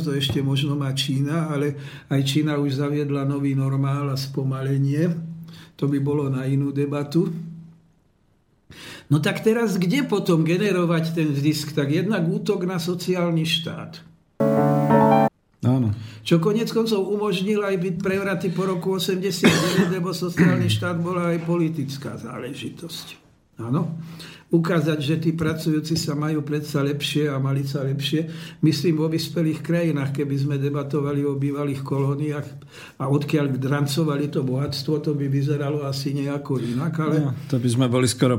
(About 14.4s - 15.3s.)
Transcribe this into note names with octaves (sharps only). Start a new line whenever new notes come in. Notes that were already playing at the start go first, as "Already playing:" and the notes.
Already playing: D3 A3 C#4
D3
A3 C#4 A#5
A5
G5